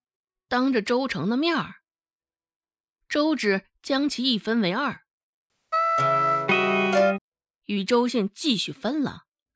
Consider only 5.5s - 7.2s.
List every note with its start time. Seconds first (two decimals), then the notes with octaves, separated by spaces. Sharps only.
5.73 E5
5.98 C#3 E3
6.49 G3 F#4 D#5 E5
6.93 F4 D5 F5